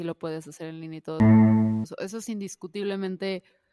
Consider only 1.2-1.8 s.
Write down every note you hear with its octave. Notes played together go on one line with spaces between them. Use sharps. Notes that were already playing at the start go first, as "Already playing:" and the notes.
Already playing: A2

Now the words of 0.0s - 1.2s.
lo puedes hacer en línea y todo